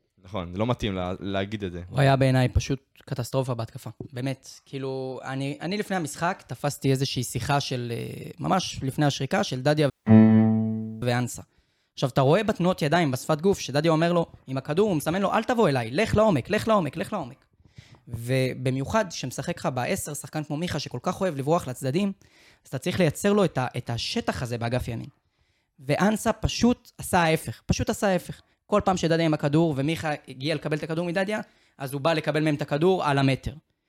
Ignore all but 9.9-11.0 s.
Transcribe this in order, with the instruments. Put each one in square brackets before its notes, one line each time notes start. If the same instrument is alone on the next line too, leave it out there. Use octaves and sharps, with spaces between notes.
[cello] A2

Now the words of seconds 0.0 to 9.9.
נכון, זה לא מתאים לה, להגיד את זה. הוא היה בעיניי פשוט קטסטרופה בהתקפה, באמת. כאילו, אני, אני לפני המשחק תפסתי איזושהי שיחה של, אה, ממש לפני השריקה, של דדיה